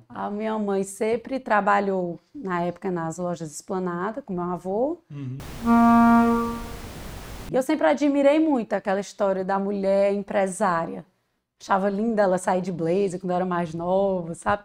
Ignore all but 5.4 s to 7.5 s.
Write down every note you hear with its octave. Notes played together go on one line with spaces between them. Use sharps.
A#3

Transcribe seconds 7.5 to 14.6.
E eu sempre admirei muito aquela história da mulher empresária. Achava linda ela sair de blazer quando era mais nova, sabe?